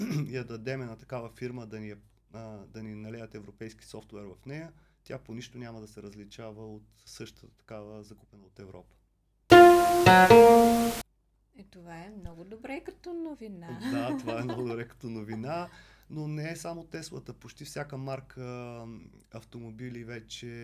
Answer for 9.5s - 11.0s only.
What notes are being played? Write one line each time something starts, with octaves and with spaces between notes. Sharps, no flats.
F4
F#3
A#3